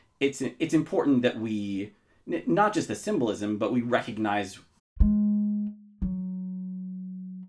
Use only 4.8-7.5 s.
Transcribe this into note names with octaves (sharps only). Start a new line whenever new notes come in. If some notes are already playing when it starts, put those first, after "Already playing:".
G#3
F#3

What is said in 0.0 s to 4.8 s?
it's it's important that we not just the symbolism, but we recognize